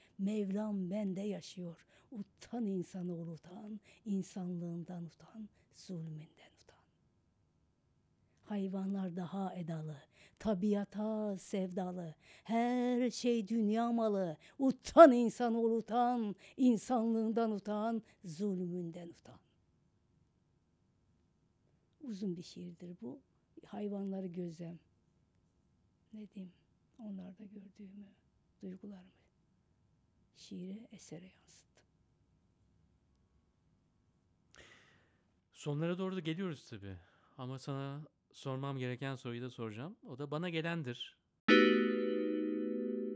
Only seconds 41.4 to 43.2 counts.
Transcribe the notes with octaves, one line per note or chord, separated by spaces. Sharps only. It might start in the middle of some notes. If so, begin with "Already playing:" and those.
A3 B3 D#4 F#4 G4 B4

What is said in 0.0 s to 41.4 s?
Mevlam bende yaşıyor. Utan insanoğlu utan, insanlığından utan, zulmünden utan. Hayvanlar daha edalı, tabiata sevdalı, her şey dünya malı. Utan insanoğlu utan, insanlığından utan, zulmünden utan. Uzun bir şiirdir bu. Hayvanları gözlem. Ne diyeyim? Onlarda gördüğümü, duygularımı şiire, esere yansıttım. Sonlara doğru da geliyoruz tabii. Ama sana sormam gereken soruyu da soracağım. O da bana gelendir.